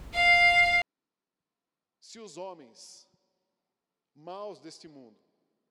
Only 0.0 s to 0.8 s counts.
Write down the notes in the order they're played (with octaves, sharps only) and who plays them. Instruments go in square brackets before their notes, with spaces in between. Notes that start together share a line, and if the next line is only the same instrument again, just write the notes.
[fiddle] F5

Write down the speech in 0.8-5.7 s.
se os homens maus deste mundo